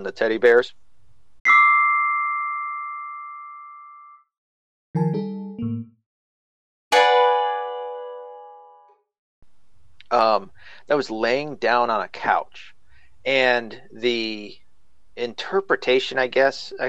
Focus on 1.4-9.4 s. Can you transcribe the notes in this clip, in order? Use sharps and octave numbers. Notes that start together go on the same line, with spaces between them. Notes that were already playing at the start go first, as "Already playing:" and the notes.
D6 E6 B6 C7
D#3 F3 A#4 G#5 A5
G3 D#4 G#4 A4
A2 A#3
G#4 B4 D5 F#5